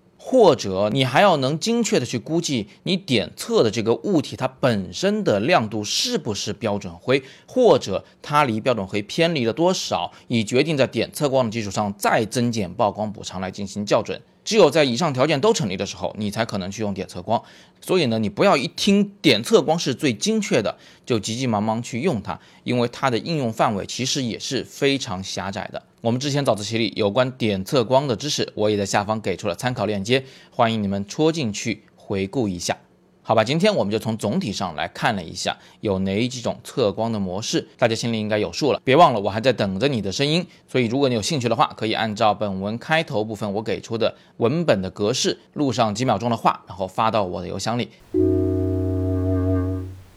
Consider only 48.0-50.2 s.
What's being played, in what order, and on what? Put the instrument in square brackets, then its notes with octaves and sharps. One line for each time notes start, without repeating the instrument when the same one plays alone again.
[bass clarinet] F#2 [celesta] D#4 F#4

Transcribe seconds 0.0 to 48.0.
或者你还要能精确的去估计你点测的这个物体它本身的亮度是不是标准灰，或者它离标准灰偏离了多少，以决定在点测光的基础上再增减曝光补偿来进行校准。只有在以上条件都成立的时候，你才可能去用点测光。所以呢，你不要一听点测光是最精确的，就急急忙忙去用它，因为它的应用范围其实也是非常狭窄的。我们之前早自习里有关点测光的知识，我也在下方给出了参考链接，欢迎你们戳进去回顾一下。好吧，今天我们就从总体上来看了一下有哪几种测光的模式，大家心里应该有数了。别忘了，我还在等着你的声音，所以如果你有兴趣的话，可以按照本文开头部分我给出的文本的格式录上几秒钟的话，然后发到我的邮箱里。